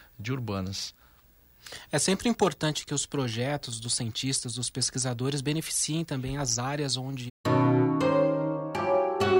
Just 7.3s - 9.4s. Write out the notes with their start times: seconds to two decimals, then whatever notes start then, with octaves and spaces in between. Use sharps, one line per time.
7.45 B2 D#3 C#4 A4 B4 D#5 F5 C#6
8.01 G4 A#4 C5 C#5
8.75 F3 F#3 E4 G4 G#5 D6
9.20 C#4 F#4 G4 E5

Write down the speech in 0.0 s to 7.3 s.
de urbanas. É sempre importante que os projetos dos cientistas, dos pesquisadores, beneficiem também as áreas onde